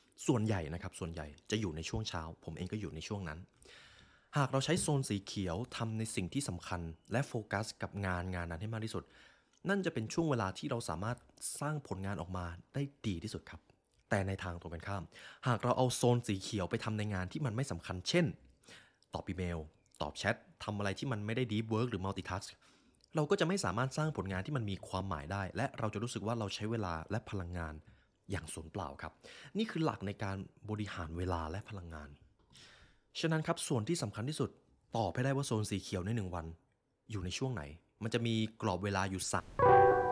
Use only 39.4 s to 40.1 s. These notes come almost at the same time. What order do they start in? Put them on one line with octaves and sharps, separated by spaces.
C#5 B4 G4 F#4 G5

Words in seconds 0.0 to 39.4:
ส่วนใหญ่นะครับ ส่วนใหญ่จะอยู่ในช่วงเช้า ผมเองก็อยู่ในช่วงนั้นหากเราใช้โซนสีเขียวทำในสิ่งที่สำคัญและโฟกัสกับงานงานนั้นให้มากที่สุดนั่นจะเป็นช่วงเวลาที่เราสามารถสร้างผลงานออกมาได้ดีที่สุดครับแต่ในทางตรงกันข้ามหากเราเอาโซนสีเขียวไปทำในงานที่มันไม่สำคัญ เช่นตอบอีเมลตอบแชท ทำอะไรที่มันไม่ได้ deep work หรือ multitask เราก็จะไม่สามารถสร้างผลงานที่มันมีความหมายได้ และเราจะรู้สึกว่าเราใช้เวลาและพลังงานอย่างสูญเปล่าครับนี่คือหลักในการบริหารเวลาและพลังงานฉะนั้นครับส่วนที่สำคัญที่สุดตอบให้ได้ว่าโซนสีเขียวในหนึ่งวันอยู่ในช่วงไหนมันจะมีกรอบเวลาอยู่